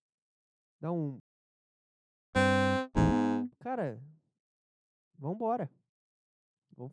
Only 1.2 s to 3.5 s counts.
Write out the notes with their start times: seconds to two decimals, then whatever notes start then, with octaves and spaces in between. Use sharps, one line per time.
2.36 G2 C4
2.96 D#1 A1 E2 G#2
3.11 B3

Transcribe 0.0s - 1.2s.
Dá um.